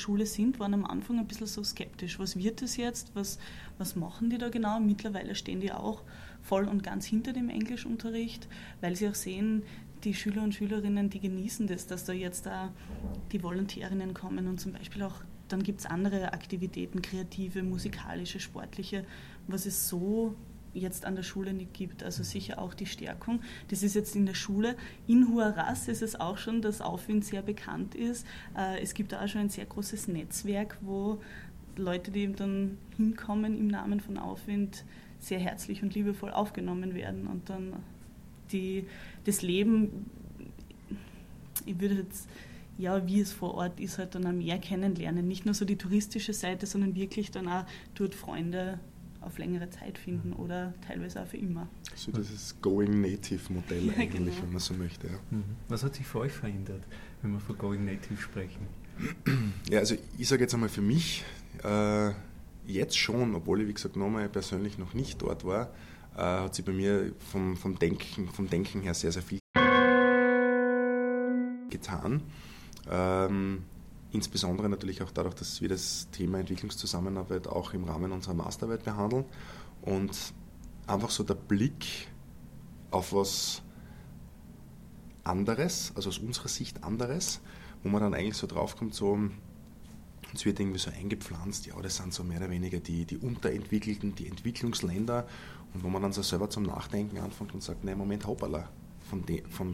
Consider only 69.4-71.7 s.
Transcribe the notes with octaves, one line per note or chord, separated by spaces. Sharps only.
B3 C5 C#6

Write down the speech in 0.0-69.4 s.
Schule sind, waren am Anfang ein bisschen so skeptisch. Was wird das jetzt? Was, was machen die da genau? Mittlerweile stehen die auch voll und ganz hinter dem Englischunterricht, weil sie auch sehen, die Schüler und Schülerinnen, die genießen das, dass da jetzt da die Volontärinnen kommen und zum Beispiel auch dann gibt es andere Aktivitäten, kreative, musikalische, sportliche, was es so jetzt an der Schule nicht gibt. Also sicher auch die Stärkung. Das ist jetzt in der Schule. In Huaraz ist es auch schon, dass Aufwind sehr bekannt ist. Äh, es gibt auch schon ein sehr großes Netzwerk, wo Leute, die dann hinkommen im Namen von Aufwind, sehr herzlich und liebevoll aufgenommen werden und dann die, das Leben, ich würde jetzt ja, wie es vor Ort ist, halt dann auch mehr kennenlernen. Nicht nur so die touristische Seite, sondern wirklich dann auch dort Freunde auf längere Zeit finden oder teilweise auch für immer. So dieses Going Native Modell ja, eigentlich, genau. wenn man so möchte. Ja. Mhm. Was hat sich für euch verändert, wenn wir von Going Native sprechen? Ja, also ich sage jetzt einmal für mich, äh, jetzt schon, obwohl ich wie gesagt nochmal persönlich noch nicht dort war, äh, hat sich bei mir vom, vom, Denken, vom Denken her sehr, sehr viel